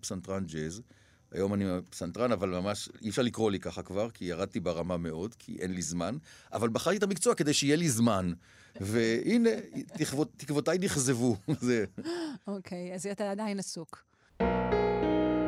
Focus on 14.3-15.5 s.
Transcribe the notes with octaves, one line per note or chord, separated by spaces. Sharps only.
B1 B2 A#4
G#4
D#4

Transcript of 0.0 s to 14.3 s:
פסנתרן ג'אז. היום אני פסנתרן, אבל ממש אי אפשר לקרוא לי ככה כבר, כי ירדתי ברמה מאוד, כי אין לי זמן. אבל בחרתי את המקצוע כדי שיהיה לי זמן. והנה, תקוות, תקוותיי נכזבו. אוקיי, אז אתה עדיין עסוק.